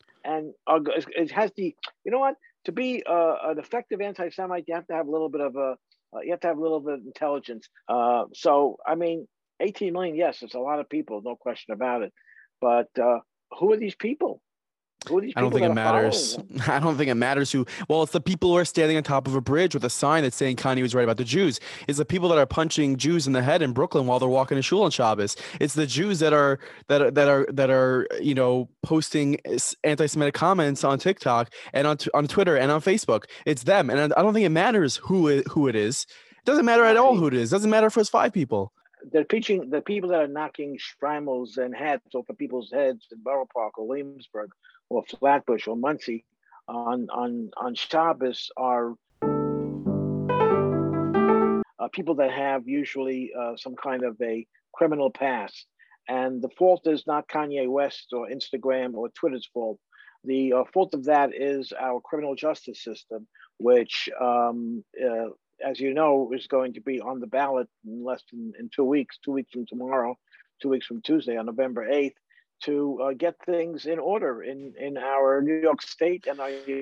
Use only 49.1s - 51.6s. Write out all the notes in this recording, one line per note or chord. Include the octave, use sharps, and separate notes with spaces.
D2 D3 G3 B3 A4
G1 G2 G3 B3
B4
A4
G1 G2 G3 B3 G4
E4
E4
A1 A2 A3 G4
A4
G4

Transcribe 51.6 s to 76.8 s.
uh, people that have usually uh, some kind of a criminal past, and the fault is not Kanye West or Instagram or Twitter's fault. The uh, fault of that is our criminal justice system, which, um, uh, as you know, is going to be on the ballot in less than in two weeks, two weeks from tomorrow, two weeks from Tuesday on November 8th, to uh, get things in order in, in our New York State and our